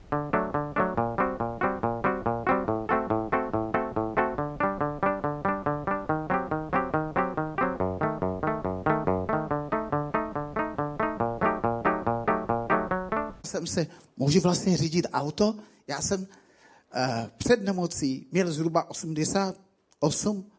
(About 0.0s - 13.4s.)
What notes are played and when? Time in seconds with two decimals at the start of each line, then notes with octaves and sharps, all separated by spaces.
0.12 D3
0.33 F#3 A3 D4
0.54 D3
0.76 F#3 A3 D4
0.97 A#2
1.18 G3 C4 F#4
1.40 A#2
1.61 G3 C4 F#4
1.83 A#2
2.04 G3 C4 F#4
2.26 A#2
2.47 G3 C4 F#4
2.68 A2
2.89 A3 C4 F#4 A4
3.10 A2
3.32 A3 C4 F#4 A4
3.54 A2
3.74 A3 C4 F#4 A4
3.96 A2
4.17 A3 C4 F#4 A4
4.38 D3
4.60 G3 D4
4.81 D3
5.03 G3 D4
5.24 D3
5.45 G3 D4
5.66 D3
5.87 G3 D4
6.09 D#3
6.30 F#3 C4 G4
6.51 D#3
6.73 F#3 C4 G4
6.94 D#3
7.16 F#3 C4 G4
7.37 D#3
7.58 F#3 C4 G4
7.80 F#2
8.01 D#3 A3
8.22 F#2
8.43 D#3 A3
8.65 F#2
8.86 D#3 A3
9.07 F#2
9.29 D#3 A3
9.51 D3
9.72 A3 D#4
9.92 D3
10.14 A3 D#4
10.36 D3
10.56 A3 D#4
10.78 D3
11.00 A3 D#4
11.20 A#2
11.41 F#3 A3 D#4 G4
11.64 A#2
11.85 F#3 A3 D#4 G4
12.07 A#2
12.28 F#3 A3 D#4 G4
12.49 A#2
12.70 F#3 A3 D#4 G4
12.91 F#3
13.12 A3 D4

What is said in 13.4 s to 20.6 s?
jsem se, můžu vlastně řídit auto? Já jsem uh, před nemocí měl zhruba 88